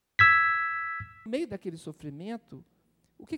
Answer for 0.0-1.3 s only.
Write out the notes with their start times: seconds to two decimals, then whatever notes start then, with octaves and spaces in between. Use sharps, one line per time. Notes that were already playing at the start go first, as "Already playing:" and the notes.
0.19 E6 G#6 B6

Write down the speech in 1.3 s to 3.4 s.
meio daquele sofrimento, o que,